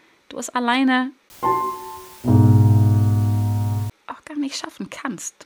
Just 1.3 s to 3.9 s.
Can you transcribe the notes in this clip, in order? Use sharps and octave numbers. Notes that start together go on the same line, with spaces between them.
F#4 A5 C6
B1 G#2